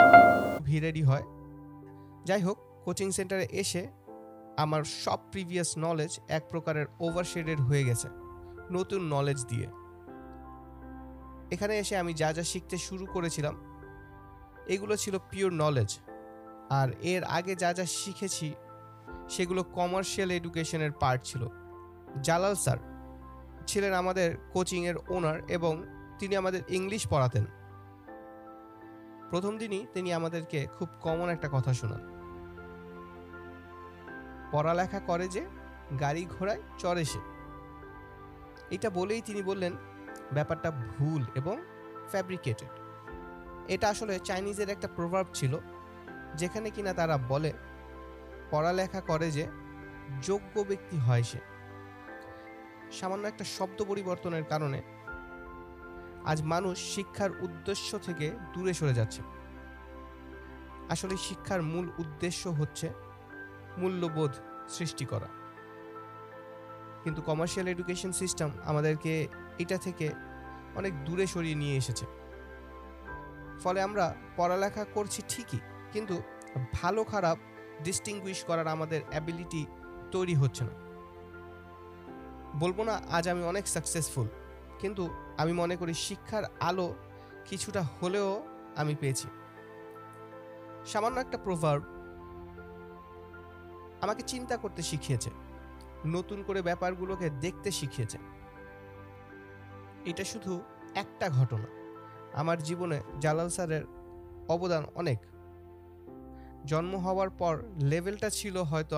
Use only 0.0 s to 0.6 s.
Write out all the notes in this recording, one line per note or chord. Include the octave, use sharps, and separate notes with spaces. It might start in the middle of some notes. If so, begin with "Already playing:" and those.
Already playing: F5
F5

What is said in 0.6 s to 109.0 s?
ভিড়েরই হয়। যাই হোক, কোচিং সেন্টারে এসে আমার সব প্রিভিয়াস নলেজ এক প্রকারের ওভারশেডেড হয়ে গেছে, নতুন নলেজ দিয়ে। এখানে এসে আমি যা যা শিখতে শুরু করেছিলাম, এগুলো ছিল পিওর নলেজ আর এর আগে যা যা শিখেছি, সেগুলো কমার্শিয়াল এডুকেশনের পার্ট ছিল। জালাল স্যার ছিলেন আমাদের কোচিংয়ের ওনার এবং তিনি আমাদের ইংলিশ পড়াতেন। প্রথম দিনই তিনি আমাদেরকে খুব কমন একটা কথা শোনান। পড়ালেখা করে যে গাড়ি ঘোড়ায় চড়ে সে। এটা বলেই তিনি বললেন, ব্যাপারটা ভুল এবং ফ্যাব্রিকেটেড এটা আসলে চাইনিজের একটা প্রভাব ছিল, যেখানে কিনা তারা বলে, পড়ালেখা করে যে যোগ্য ব্যক্তি হয় সে। সামান্য একটা শব্দ পরিবর্তনের কারণে আজ মানুষ শিক্ষার উদ্দেশ্য থেকে দূরে সরে যাচ্ছে। আসলে শিক্ষার মূল উদ্দেশ্য হচ্ছে মূল্যবোধ সৃষ্টি করা। কিন্তু কমার্শিয়াল এডুকেশন সিস্টেম আমাদেরকে এটা থেকে অনেক দূরে সরিয়ে নিয়ে এসেছে। ফলে আমরা পড়ালেখা করছি ঠিকই, কিন্তু ভালো খারাপ ডিস্টিংগুইশ করার আমাদের অ্যাবিলিটি তৈরি হচ্ছে না। বলব না, আজ আমি অনেক সাকসেসফুল কিন্তু আমি মনে করি শিক্ষার আলো কিছুটা হলেও আমি পেয়েছি। সামান্য একটা প্রভাব আমাকে চিন্তা করতে শিখিয়েছে, নতুন করে ব্যাপারগুলোকে দেখতে শিখিয়েছে। এটা শুধু একটা ঘটনা, আমার জীবনে জালাল স্যারের অবদান অনেক। জন্ম হওয়ার পর লেভেলটা ছিল হয়তো